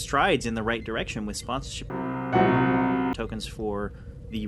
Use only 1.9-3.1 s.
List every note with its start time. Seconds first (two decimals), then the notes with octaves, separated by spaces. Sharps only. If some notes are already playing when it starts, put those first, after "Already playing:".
Already playing: C2 C3 F#3
2.33 C2 C3 F#3 F#5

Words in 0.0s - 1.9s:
strides in the right direction with sponsorship